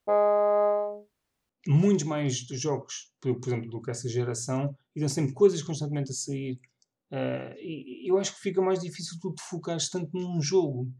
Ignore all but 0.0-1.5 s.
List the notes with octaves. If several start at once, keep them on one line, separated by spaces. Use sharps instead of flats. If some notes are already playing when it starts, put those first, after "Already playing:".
G#3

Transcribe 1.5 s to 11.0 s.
muitos mais jogos, por, por exemplo, do que essa geração, e dão sempre coisas constantemente a sair Uh, e eu acho que fica mais difícil tu te focares tanto num jogo.